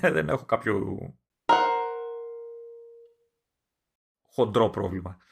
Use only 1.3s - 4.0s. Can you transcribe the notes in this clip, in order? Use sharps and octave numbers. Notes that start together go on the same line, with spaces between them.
A#4 C5 F#5